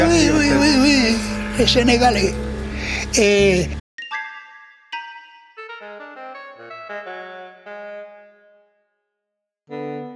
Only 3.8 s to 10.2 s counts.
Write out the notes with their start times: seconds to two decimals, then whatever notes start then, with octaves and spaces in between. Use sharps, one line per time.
3.98 A#6 F7
4.11 A5 D6 G6 G#6 B6 C7
4.92 A#5 G6 B6 D#7 F7 F#7
5.57 A4
5.69 A#4
5.81 G#3
6.00 D4
6.16 C4
6.34 C#5
6.58 A#2
6.70 E5
6.89 G#3
7.06 F#3
7.66 G#3
9.70 D3 B3